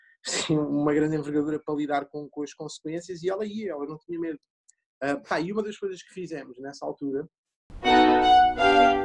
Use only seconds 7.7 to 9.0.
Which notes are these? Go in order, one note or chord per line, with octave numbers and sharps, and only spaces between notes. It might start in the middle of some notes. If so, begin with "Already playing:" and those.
B3 D#4 F#4 A4 F#5
F#5
B3 D4 G4 F5